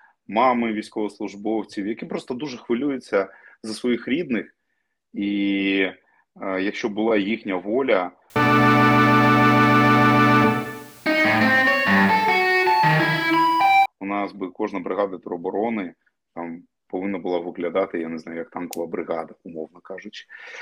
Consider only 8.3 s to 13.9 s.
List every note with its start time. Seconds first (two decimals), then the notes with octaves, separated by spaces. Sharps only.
8.36 B2 A3 D4 A4 D5 F#5
11.06 D#4
11.24 A2
11.41 C4
11.67 C#5
11.87 G2
12.09 A4
12.28 F#4
12.67 A5
12.83 D#3
13.00 E4
13.34 B5
13.61 G5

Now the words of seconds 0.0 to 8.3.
мами військовослужбовців, які просто дуже хвилюються за своїх рідних, і а, якщо була їхня воля